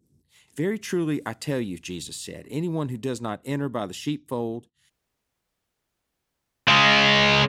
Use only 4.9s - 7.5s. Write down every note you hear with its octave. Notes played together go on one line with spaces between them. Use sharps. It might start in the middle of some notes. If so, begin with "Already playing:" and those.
C#3 G#3